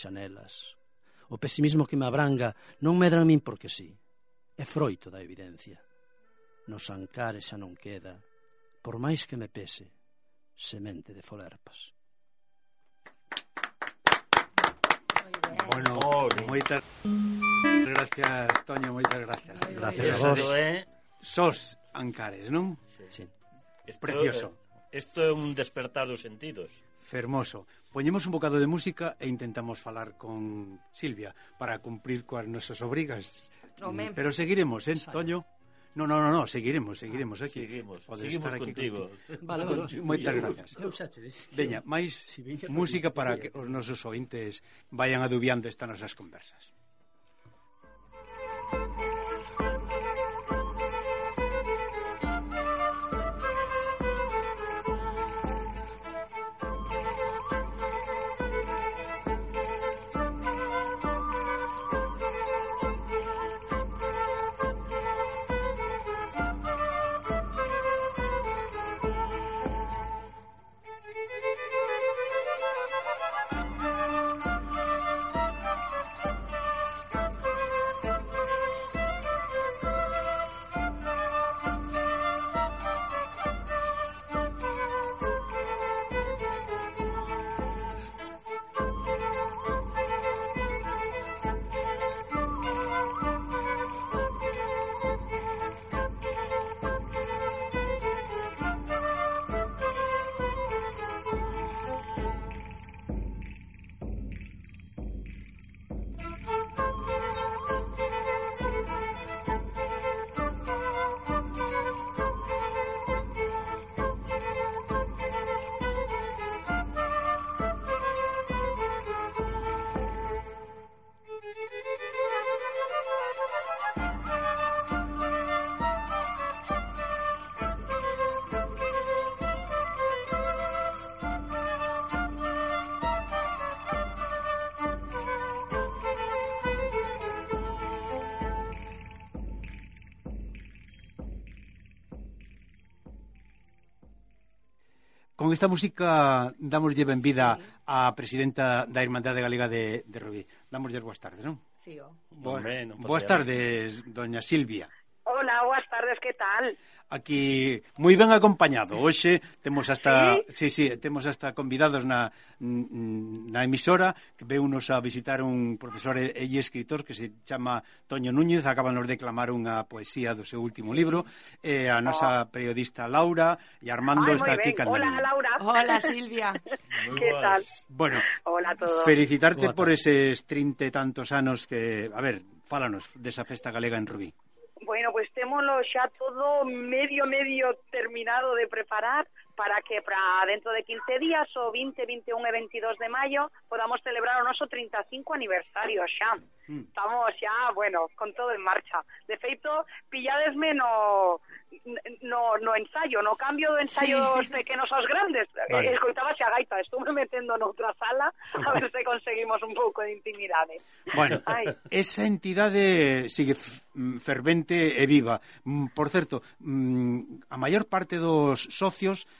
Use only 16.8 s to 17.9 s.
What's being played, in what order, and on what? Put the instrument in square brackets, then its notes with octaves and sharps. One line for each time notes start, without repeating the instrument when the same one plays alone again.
[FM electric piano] G#3
[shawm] D6
[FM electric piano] D4 [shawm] E4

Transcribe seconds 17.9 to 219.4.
gracias, Toño, moitas gracias. Gracias a vos. Sos Ancares, non? Sí. sí. Precioso. Isto é un despertar dos sentidos. Fermoso. Poñemos un bocado de música e intentamos falar con Silvia para cumprir coas nosas obrigas. Omen. Pero seguiremos, eh, Toño? No, no, no, no, seguiremos, seguiremos ah, eh, aquí. Seguimos, Podes seguimos estar aquí contigo. contigo. Vale, vale. Moitas gracias. Eu xa che. Veña, máis si música para que os nosos ointes vayan adubiando estas nosas conversas. esta música damoslle benvida sí. á presidenta da Irmandade Galega de, de Rubí. Damoslle boas tardes, non? Sí, oh. Boa, Boa, boas tardes, doña Silvia tardes, que tal? Aquí moi ben acompañado. Hoxe temos hasta sí, sí, sí temos hasta convidados na na emisora que veunos a visitar un profesor e, e escritor que se chama Toño Núñez, acaban de declamar unha poesía do seu último libro, e eh, a nosa oh. periodista Laura e Armando Ay, está aquí Hola Laura. Hola Silvia. que tal? Bueno, Hola a todos. felicitarte por eses 30 e tantos anos que, a ver, fálanos desa festa galega en Rubí. Bueno, pues, témolo xa todo medio, medio terminado de preparar para que para dentro de 15 días, o 20, 21 e 22 de maio, podamos celebrar o noso 35 aniversario xa. Mm. Estamos xa, bueno, con todo en marcha. De feito, pilladesme no, no, no ensayo, no cambio do ensayo sí. dos pequenos aos grandes. Vale. Escoitaba xa gaita, estuve metendo noutra sala a ver se conseguimos un pouco de intimidade. Bueno, Ai. esa entidade sigue mm, fervente e viva. Mm, por certo, mm, a maior parte dos socios